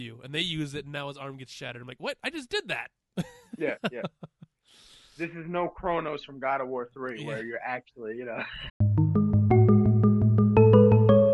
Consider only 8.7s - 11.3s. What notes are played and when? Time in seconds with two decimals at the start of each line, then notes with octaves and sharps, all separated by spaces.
8.80 G#2
8.98 D#3
9.15 G#3
9.33 G#2
9.51 A2 F#4
9.69 G#3
9.86 A2
10.04 G#3
10.22 A2
10.38 G#3
10.57 A2 A4
10.73 G#3 B4
10.92 A2 A4
11.09 G#3 C#5